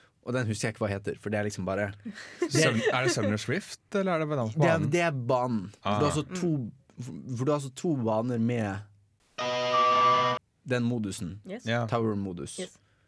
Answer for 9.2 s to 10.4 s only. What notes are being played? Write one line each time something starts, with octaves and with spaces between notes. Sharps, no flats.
B3 D#5
D6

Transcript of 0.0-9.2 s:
og den husker jeg ikke hva heter, for det er liksom bare Søm, er det Sumner Swift, eller er det banen Det er, det er banen. Ah. For, du har altså to, for du har altså to baner med